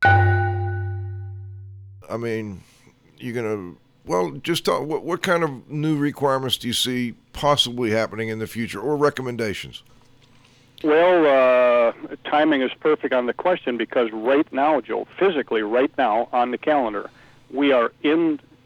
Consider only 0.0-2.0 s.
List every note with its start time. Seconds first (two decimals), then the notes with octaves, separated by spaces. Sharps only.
0.02 G2 F#6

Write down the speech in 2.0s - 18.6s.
I mean, you're going to? Well, just talk. What what kind of new requirements do you see possibly happening in the future, or recommendations? Well, uh, timing is perfect on the question because right now, Joe, physically, right now on the calendar, we are in